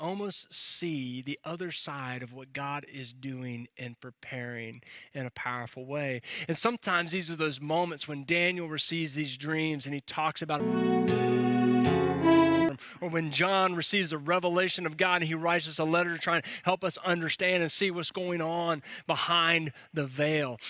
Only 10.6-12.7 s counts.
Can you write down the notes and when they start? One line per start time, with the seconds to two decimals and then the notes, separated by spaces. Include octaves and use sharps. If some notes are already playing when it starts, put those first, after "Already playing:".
Already playing: B2 F#3 A3
10.69 F#4
11.08 B2 G#3 B3 F#4
11.84 F2 C#3 F3
12.22 E4